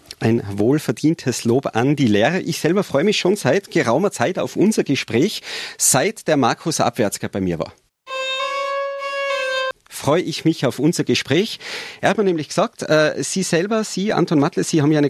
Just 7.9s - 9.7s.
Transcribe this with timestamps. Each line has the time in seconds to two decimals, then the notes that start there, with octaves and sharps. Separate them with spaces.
8.09 C5
8.39 C#5
9.00 C#5
9.30 C5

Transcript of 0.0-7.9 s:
Ein wohlverdientes Lob an die Lehrer. Ich selber freue mich schon seit geraumer Zeit auf unser Gespräch, seit der Markus Abwärtsger bei mir war